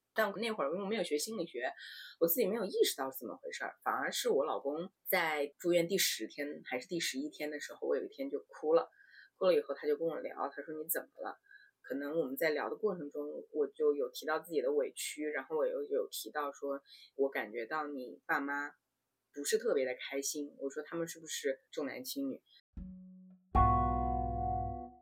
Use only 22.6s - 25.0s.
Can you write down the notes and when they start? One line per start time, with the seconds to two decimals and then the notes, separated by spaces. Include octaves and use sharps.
22.77 F#3
23.55 B1 G#2 B3 F4 F#4